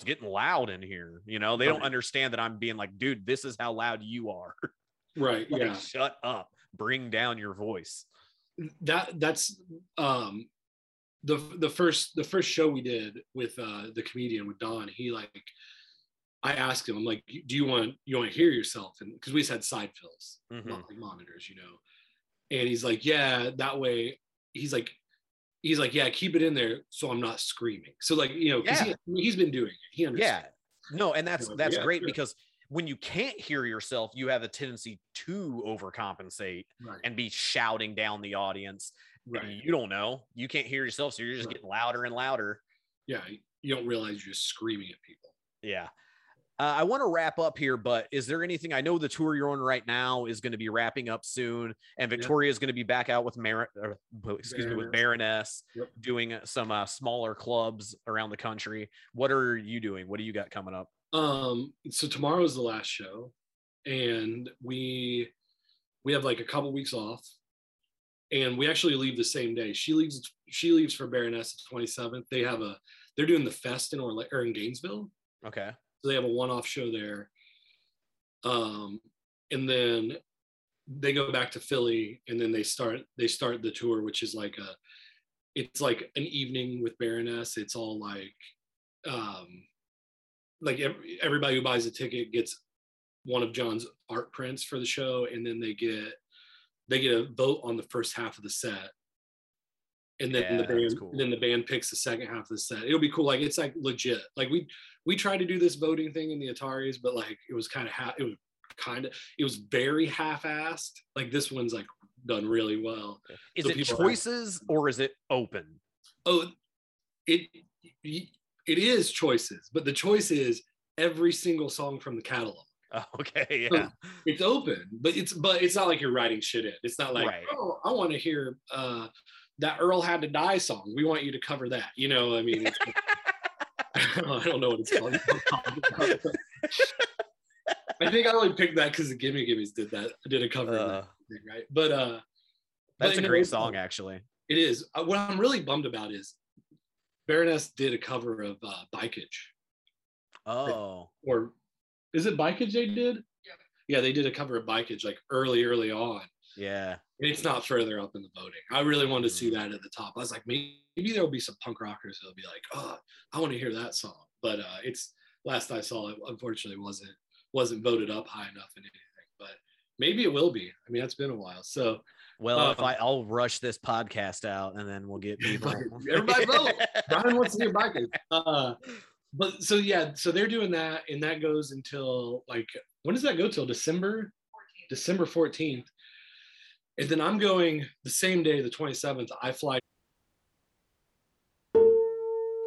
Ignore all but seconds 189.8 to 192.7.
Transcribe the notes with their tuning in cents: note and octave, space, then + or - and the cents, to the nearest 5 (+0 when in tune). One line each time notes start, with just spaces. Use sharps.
A4 +40